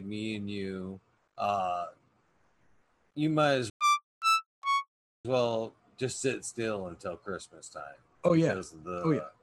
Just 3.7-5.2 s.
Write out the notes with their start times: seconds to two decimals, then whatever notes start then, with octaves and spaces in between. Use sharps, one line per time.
3.82 D6
4.24 E6
4.65 C#6